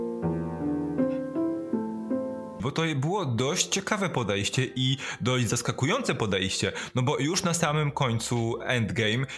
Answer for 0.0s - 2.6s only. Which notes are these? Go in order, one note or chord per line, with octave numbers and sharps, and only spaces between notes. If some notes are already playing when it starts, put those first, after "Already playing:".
Already playing: F3 A#3
E2
D3
C4
E4
A3
C4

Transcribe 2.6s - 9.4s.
bo to było dość ciekawe podejście i dość zaskakujące podejście, no bo już na samym końcu Endgame